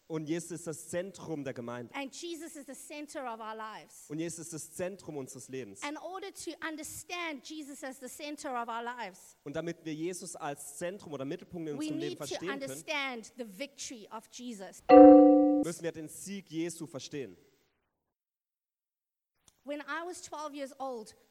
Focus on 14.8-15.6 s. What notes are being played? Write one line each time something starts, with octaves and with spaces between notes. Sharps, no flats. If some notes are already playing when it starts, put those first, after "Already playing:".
D4 B4 C5 F#5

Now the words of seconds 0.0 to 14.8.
Und Jesus ist das Zentrum der Gemeinde. And Jesus is the center of our lives. Und Jesus ist das Zentrum unseres Lebens. In order to understand Jesus as the center of our lives, Und damit wir Jesus als Zentrum oder Mittelpunkt in unserem Leben need to verstehen können, understand the victory of Jesus.